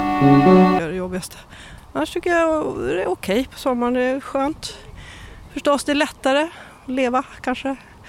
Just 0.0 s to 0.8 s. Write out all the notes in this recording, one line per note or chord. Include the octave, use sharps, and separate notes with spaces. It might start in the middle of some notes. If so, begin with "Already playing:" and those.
Already playing: G3 D4 F#4
C#3
F#3